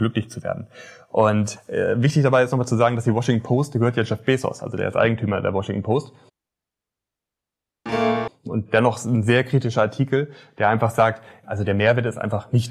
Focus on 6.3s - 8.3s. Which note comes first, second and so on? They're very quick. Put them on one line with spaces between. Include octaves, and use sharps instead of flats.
A#2 A#3 A3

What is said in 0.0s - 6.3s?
glücklich zu werden. Und äh, wichtig dabei ist nochmal zu sagen, dass die Washington Post, die gehört ja Jeff Bezos, also der ist Eigentümer der Washington Post.